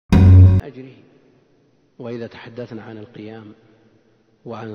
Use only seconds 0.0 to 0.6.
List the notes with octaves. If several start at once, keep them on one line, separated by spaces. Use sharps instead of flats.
F#2